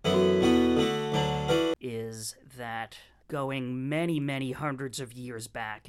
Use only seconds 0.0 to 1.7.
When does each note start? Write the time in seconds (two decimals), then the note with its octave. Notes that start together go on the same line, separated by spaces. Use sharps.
0.05 F#2 E3 B3 E4 A4
0.14 F#4
0.23 A4
0.41 E2 B2 B3 F#4
0.76 D3 A3 F#4 A4
1.12 D2 D3 F#3 D4
1.48 E3 D4 F#4 B4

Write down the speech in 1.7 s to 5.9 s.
is that going many, many hundreds of years back,